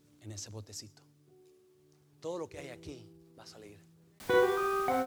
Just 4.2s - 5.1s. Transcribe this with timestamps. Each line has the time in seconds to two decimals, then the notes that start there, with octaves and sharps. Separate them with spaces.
4.30 F#4 B4
4.42 G4
4.57 D#6
4.88 C4 F#5